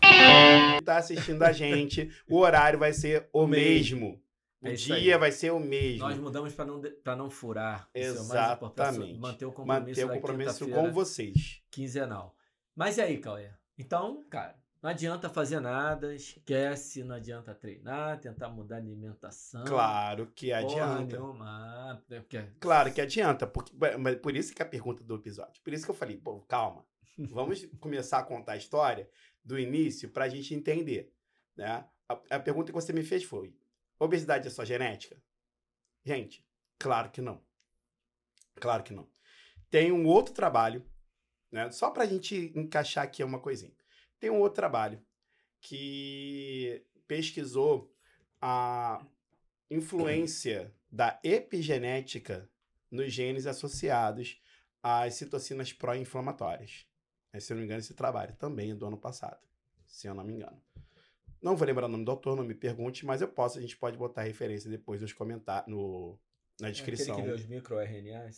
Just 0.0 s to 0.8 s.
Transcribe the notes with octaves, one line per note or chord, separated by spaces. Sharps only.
G4
F#4
C4
D3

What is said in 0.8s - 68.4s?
tá assistindo a gente, o horário vai ser o mesmo. mesmo. O É dia vai ser o mesmo. Nós mudamos pra não, pra não furar. Isso é Exatamente. Manter o compromisso, Manter o compromisso com vocês. quinzenal. Mas e aí, Cauê? Então, cara, não adianta fazer nada, esquece, não adianta treinar, tentar mudar a alimentação. Claro que porra adianta. nenhuma. Ah, é porque- Claro que adianta, porque, mas por isso que é a pergunta do episódio. Por isso que eu falei, pô, calma. Vamos começar a contar a história do início pra gente entender. Né? A, a pergunta que você me fez foi: obesidade é só genética? Gente, claro que não. Claro que não. Tem um outro trabalho, né? Só pra gente encaixar aqui uma coisinha. Tem um outro trabalho que pesquisou a influência da epigenética nos genes associados às citocinas pró-inflamatórias. Se eu não me engano, esse trabalho também é do ano passado, se eu não me engano. Não vou lembrar o nome do autor, não me pergunte, mas eu posso, a gente pode botar a referência depois nos comentários, no, na descrição. Aquele que vê os micro-RNAs.